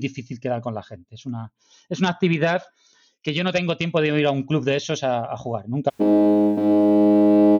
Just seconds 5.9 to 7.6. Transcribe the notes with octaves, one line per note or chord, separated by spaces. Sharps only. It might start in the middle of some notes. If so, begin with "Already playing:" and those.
G#2
G#2